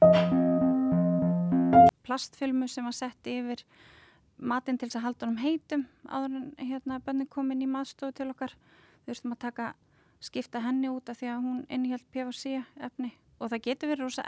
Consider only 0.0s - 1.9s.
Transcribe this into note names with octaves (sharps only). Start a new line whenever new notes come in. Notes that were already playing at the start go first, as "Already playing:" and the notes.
F3 D#5
C4
C4
F3
F3
C4
F5